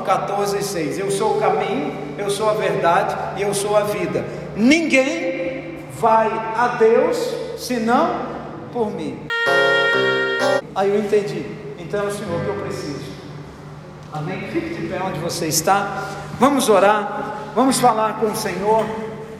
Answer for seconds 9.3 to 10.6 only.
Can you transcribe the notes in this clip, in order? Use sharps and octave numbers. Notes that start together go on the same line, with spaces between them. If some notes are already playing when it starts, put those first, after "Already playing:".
Already playing: A#4
C#3 F3
C2
C3 G3 C#4